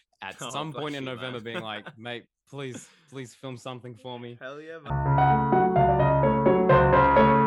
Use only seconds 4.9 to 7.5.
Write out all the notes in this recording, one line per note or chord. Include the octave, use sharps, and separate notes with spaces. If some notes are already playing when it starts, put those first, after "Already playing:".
Already playing: C#2
C#3
F#5
A3
F#3 F#5
C#2 F5
D5
C#3 D#5
A3 C#5
F#3 C#5
C#2 C5
C#3 C5
A3 C#5